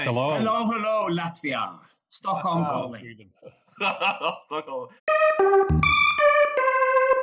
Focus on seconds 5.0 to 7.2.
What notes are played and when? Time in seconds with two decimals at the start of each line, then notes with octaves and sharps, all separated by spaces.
5.08 D#5
5.39 G4
5.69 D#2
5.83 D6
6.18 D5
6.57 C5